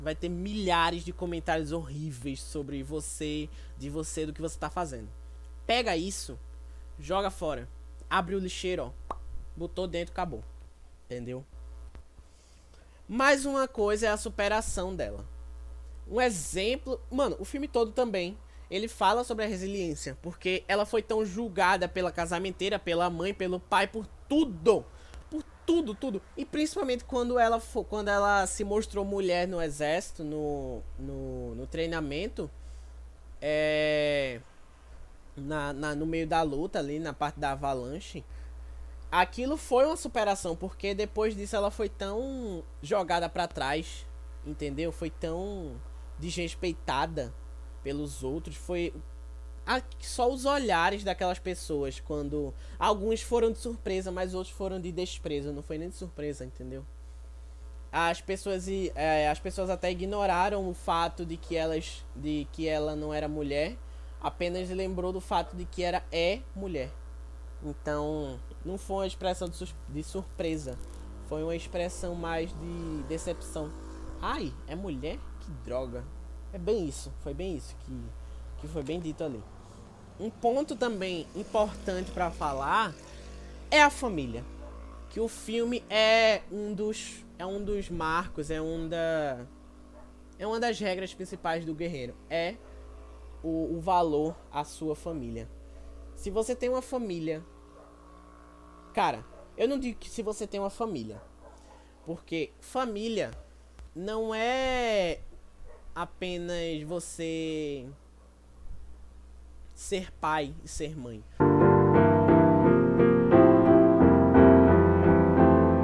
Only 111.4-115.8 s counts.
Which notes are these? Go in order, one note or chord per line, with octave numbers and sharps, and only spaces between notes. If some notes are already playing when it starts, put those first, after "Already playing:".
Already playing: G2 D3 G3 A#3 F4
G2 D3 G3 A#3 F4
G2 E3 A#3 E4
G2 E3 A#3 E4
C3 F3 A#3
C3 F3 A#3
A2 F3 C4 E4 G4
A2 F3 C4 E4 G4
F2 C3 G3 A#3 E4
F2 C3 G3 A#3 E4
F2 E3 G3
F2 E3 G3
F2 E3 A3 C4 G4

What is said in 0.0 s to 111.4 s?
Vai ter milhares de comentários horríveis sobre você, de você, do que você tá fazendo. Pega isso, joga fora. Abre o lixeiro, ó. Botou dentro, acabou. Entendeu? Mais uma coisa é a superação dela. Um exemplo. Mano, o filme todo também. Ele fala sobre a resiliência. Porque ela foi tão julgada pela casamenteira, pela mãe, pelo pai, por tudo tudo, tudo. E principalmente quando ela, quando ela se mostrou mulher no exército, no, no, no treinamento, é, na, na, no meio da luta ali, na parte da avalanche, aquilo foi uma superação, porque depois disso ela foi tão jogada para trás, entendeu? Foi tão desrespeitada pelos outros, foi só os olhares daquelas pessoas quando alguns foram de surpresa, mas outros foram de desprezo, não foi nem de surpresa, entendeu? As pessoas é, as pessoas até ignoraram o fato de que elas de que ela não era mulher, apenas lembrou do fato de que era é mulher. Então, não foi uma expressão de, de surpresa, foi uma expressão mais de decepção. Ai, é mulher? Que droga. É bem isso, foi bem isso que que foi bem dito ali. Um ponto também importante para falar é a família. Que o filme é um dos é um dos marcos, é um da é uma das regras principais do guerreiro, é o, o valor à sua família. Se você tem uma família, cara, eu não digo que se você tem uma família, porque família não é apenas você ser pai e ser mãe.